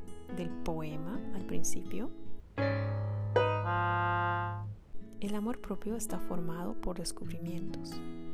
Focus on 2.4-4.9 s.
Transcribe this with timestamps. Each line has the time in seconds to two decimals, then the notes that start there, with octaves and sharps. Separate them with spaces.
2.58 G#2 C#4 D5
3.36 D#4 B4
3.65 F3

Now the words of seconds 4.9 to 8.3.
el amor propio está formado por descubrimientos.